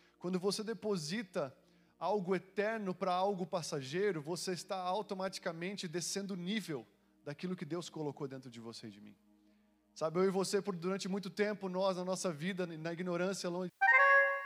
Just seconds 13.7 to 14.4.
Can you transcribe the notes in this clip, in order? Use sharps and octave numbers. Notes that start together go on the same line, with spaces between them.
G5
A#5
C5
C#5